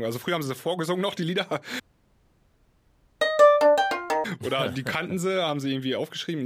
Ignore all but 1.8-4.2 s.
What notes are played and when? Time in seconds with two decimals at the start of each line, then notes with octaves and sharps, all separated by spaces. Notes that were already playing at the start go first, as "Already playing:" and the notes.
3.21 D#5
3.39 D5
3.61 D4
3.78 G5
3.91 F4
4.10 D#3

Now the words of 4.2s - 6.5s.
oder die kannten sie, haben sie irgendwie aufgeschrieben.